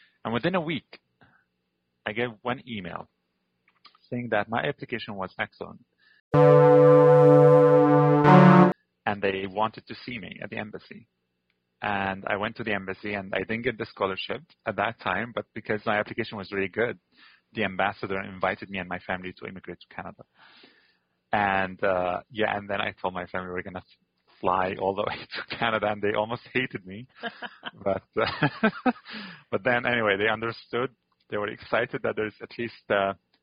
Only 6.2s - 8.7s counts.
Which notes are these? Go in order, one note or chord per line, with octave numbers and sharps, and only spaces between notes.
D3 B4
D3 F3 F#3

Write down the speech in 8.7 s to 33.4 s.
and they wanted to see me at the embassy. And I went to the embassy and I didn't get the scholarship at that time, but because my application was really good, the ambassador invited me and my family to immigrate to Canada. And uh, yeah, and then I told my family we are gonna fly all the way to Canada, and they almost hated me. but uh, but then anyway, they understood. They were excited that there's at least uh,